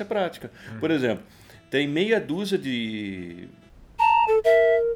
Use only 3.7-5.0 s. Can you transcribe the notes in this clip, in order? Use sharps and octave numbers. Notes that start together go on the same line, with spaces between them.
A5 A#5
A4
A#4 E5